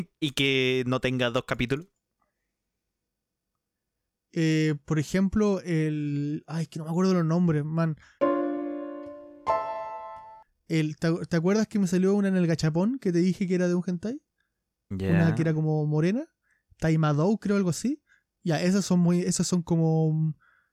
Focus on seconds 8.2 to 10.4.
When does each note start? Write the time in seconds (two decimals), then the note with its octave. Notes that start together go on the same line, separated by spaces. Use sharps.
8.21 D4 F4 C#5
9.47 E5 A5 C6